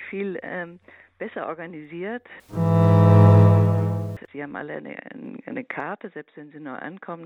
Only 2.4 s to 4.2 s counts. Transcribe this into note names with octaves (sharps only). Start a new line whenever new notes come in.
G#2 E3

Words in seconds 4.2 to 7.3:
Sie haben alle eine, eine Karte, selbst wenn sie neu ankommen,